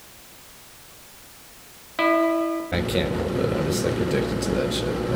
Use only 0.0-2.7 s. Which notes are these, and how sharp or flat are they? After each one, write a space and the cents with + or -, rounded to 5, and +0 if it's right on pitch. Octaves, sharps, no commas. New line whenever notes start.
E4 +0 D#5 -40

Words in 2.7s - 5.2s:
I can't help it. I'm just like addicted to that shit.